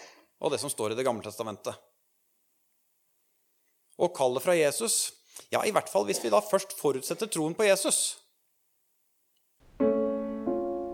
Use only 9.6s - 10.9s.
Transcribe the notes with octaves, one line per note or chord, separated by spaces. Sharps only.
A3 C#4
C#4 F4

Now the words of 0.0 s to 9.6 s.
og det som står i Det gamle testamentet. Og kallet fra Jesus Ja, i hvert fall hvis vi da først forutsetter troen på Jesus,